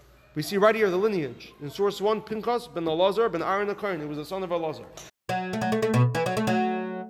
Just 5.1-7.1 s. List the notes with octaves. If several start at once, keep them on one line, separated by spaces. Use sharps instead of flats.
F#3
A3
F#3
A3
A3
B2
E3
F#3
A3
F#3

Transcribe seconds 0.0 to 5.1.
We see right here the lineage. In source 1, Pinchas ben Elazar ben Aaron the Kohen. He was the son of Elazar.